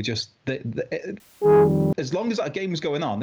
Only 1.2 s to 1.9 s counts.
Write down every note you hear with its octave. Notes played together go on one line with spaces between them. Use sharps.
F2 D#3 G3 G#4